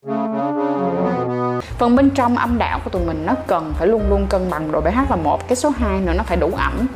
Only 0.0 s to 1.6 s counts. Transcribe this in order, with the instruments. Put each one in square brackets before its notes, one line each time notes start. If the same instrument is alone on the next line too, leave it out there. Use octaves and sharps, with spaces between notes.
[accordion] C#3 [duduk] A3
[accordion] C#3
[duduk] D4
[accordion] C#3
[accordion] F2 [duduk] F#3
[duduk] F3
[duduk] F#3 [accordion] B3
[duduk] B2
[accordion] B3